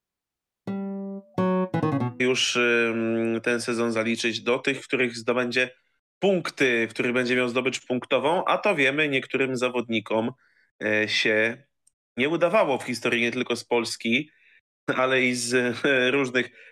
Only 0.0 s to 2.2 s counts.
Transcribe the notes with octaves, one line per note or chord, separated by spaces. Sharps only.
G3
F#3
E3
D#3
C#3
B2